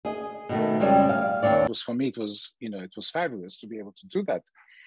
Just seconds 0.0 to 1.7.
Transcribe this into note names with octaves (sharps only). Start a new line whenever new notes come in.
G#4 D#5
B2 D#3 A3
F2 C#3 G3 G#3 C4
F5
D#2 C4 C#5 D5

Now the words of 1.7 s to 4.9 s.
was for me, it was you know, it was fabulous to be able to do that.